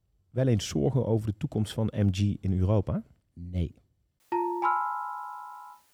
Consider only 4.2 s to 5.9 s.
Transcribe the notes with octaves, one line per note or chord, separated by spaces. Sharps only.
F4 A5 A#5
G#5 A5 B5 C6 E6 F6